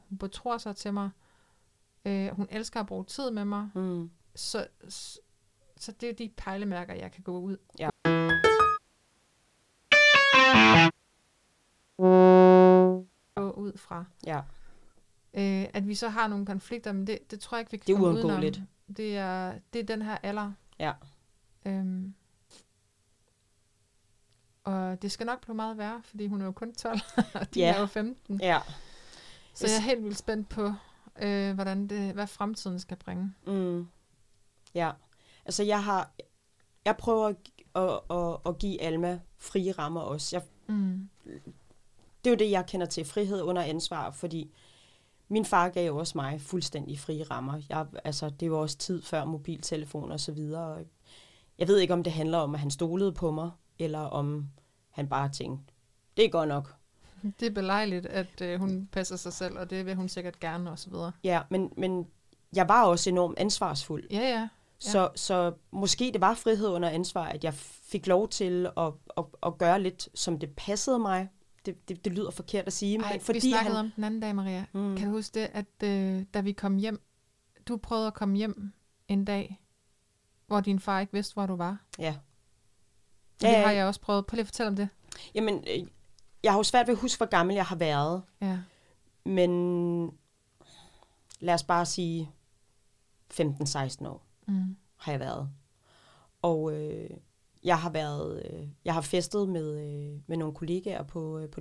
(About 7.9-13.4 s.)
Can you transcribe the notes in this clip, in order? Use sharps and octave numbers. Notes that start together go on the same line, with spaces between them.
E3
G#6
A4
D#6
D5
C#5
C4
A2
E3
F#3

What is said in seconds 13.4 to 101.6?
gå ud fra. Ja. Øh, at vi så har nogle konflikter, men det, det tror jeg ikke, vi kan Det er komme. Det er, det er den her alder. Ja. Øhm, og det skal nok blive meget værre, fordi hun er jo kun 12, og de Ja. er jo 15. Ja. Så jeg er helt vildt spændt på, øh, hvordan det, hvad fremtiden skal bringe. Mm. Ja. Altså, jeg har... Jeg prøver at, at, at, at give Alma frie rammer også. Jeg, Mm. det er jo det, jeg kender til. Frihed under ansvar, fordi min far gav også mig fuldstændig frie rammer. Jeg, altså, det var også tid før mobiltelefon og så videre. Jeg ved ikke, om det handler om, at han stolede på mig, eller om han bare tænkte, det er godt nok. Det er belejligt, at øh, hun passer sig selv, og det vil hun sikkert gerne og så videre. Ja, men, men jeg var også enormt ansvarsfuld. Ja, ja. Så, så måske det var frihed under ansvar, at jeg fik lov til at, at, at gøre lidt, som det passede mig. Det, det, det lyder forkert at sige, Ej, men fordi vi snakkede han... om den anden dag, Maria. Mm. Kan du huske det, at øh, da vi kom hjem, du prøvede at komme hjem en dag, hvor din far ikke vidste, hvor du var? Ja. Det har jeg også prøvet. Prøv lige at fortælle om det. Jamen, øh, jeg har jo svært ved at huske, hvor gammel jeg har været. Ja. Men lad os bare sige 15-16 år Mm. har jeg været. Og øh, jeg har været, øh, jeg har festet med, øh, med nogle kollegaer på, øh, på